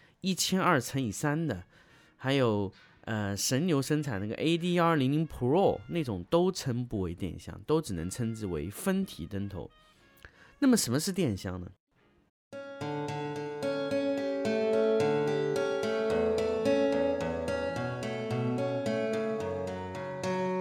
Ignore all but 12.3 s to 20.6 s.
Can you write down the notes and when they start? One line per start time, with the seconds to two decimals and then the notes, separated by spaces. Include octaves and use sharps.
12.53 C#4
12.81 D3
13.08 D3
13.36 D3
13.63 C#4
13.91 C#4
14.17 G4
14.45 A3
14.73 C#4
15.00 D3
15.27 G4
15.56 C#4
15.83 A3
16.10 E2
16.38 A3
16.65 C#4
16.92 E2
17.20 E2
17.48 C#4
17.76 B2
18.03 A3
18.31 B2
18.58 C#4
18.86 A3
19.13 C#3
19.40 F#2
19.67 F#3
19.95 C#3
20.23 F#3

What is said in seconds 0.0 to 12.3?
一千二乘以三的，还有 呃神牛生产那个 AD 二零零 Pro 那种都称不为电箱，都只能称之为分体灯头。那么什么是电箱呢？